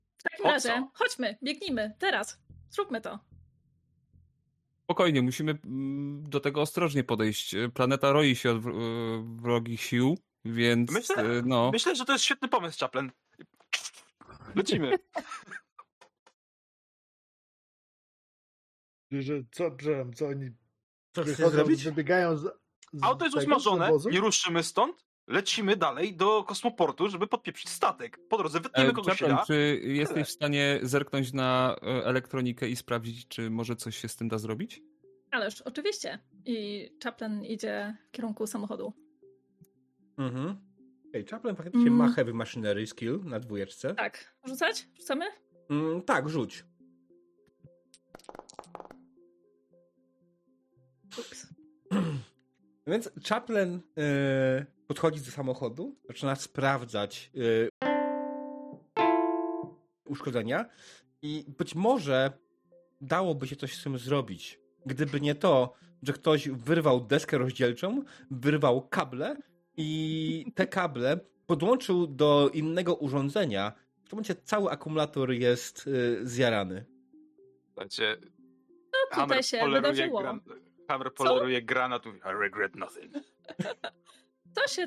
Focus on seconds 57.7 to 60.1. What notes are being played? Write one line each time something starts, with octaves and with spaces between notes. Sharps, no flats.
C4 D4
E4 F4 A4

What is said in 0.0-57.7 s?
w takim razie co? chodźmy, biegnijmy, teraz. Zróbmy to. Spokojnie, musimy mm, do tego ostrożnie podejść. Planeta roi się od wrogich sił, więc myślę, no... Myślę, że to jest świetny pomysł, Chaplin. Lecimy. Że co, że, co oni co chcesz zrobić? wybiegają z, z Auto jest usmażone, nie ruszymy stąd, lecimy dalej do kosmoportu, żeby podpieprzyć statek. Po drodze wytniemy e, kogoś da. Czy jesteś w stanie zerknąć na e, elektronikę i sprawdzić, czy może coś się z tym da zrobić? Ależ oczywiście. I Chaplin idzie w kierunku samochodu. Mhm. Ej, Chaplin faktycznie mm. ma heavy machinery skill na dwójeczce. Tak. Rzucać? Rzucamy? Mm, tak, rzuć. Ups. Więc Chaplin e, podchodzi do samochodu, zaczyna sprawdzać e,